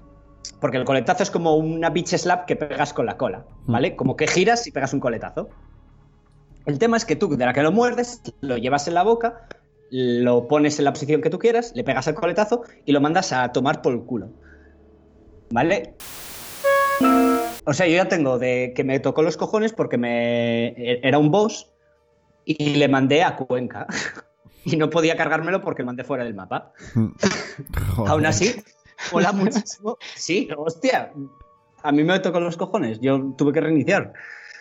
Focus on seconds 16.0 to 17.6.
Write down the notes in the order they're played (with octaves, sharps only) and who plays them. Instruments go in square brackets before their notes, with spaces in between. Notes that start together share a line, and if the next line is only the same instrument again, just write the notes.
[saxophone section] C#5
[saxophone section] A#3 E4 [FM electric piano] C4 E6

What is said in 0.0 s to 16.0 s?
porque el coletazo es como una bitch slap que pegas con la cola, ¿vale? Mm. Como que giras y pegas un coletazo. El tema es que tú, de la que lo muerdes, lo llevas en la boca, lo pones en la posición que tú quieras, le pegas el coletazo y lo mandas a tomar por el culo. ¿Vale?